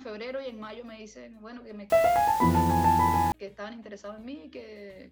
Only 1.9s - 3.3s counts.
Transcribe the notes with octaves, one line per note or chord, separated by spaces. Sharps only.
E5
F5
G#5
A5
F2 E3 B3 B5
A5
G#5
A5
B5
G#5